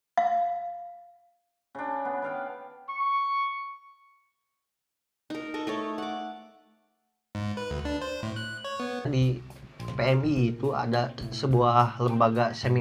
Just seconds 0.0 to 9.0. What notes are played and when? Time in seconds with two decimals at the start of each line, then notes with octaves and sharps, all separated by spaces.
0.17 F5
1.75 C#3 D4
2.05 B3
2.22 B4 F5 G5
2.89 C#6
5.30 D#4 A#4
5.54 A4 D#5 C#6
5.67 A3 A4 C#5
5.98 F#5 D6
7.35 G#2
7.57 B4
7.70 D2
7.85 D4
8.02 C5
8.23 A2
8.36 F#6
8.64 C#5
8.80 B3